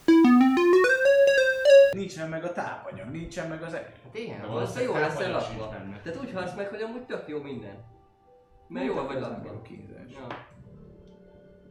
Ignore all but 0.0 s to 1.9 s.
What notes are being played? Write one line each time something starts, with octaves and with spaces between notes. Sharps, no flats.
E4
B3
C4
F4
F#4
B4
C5
C#5
C#5
C5
D5
C#5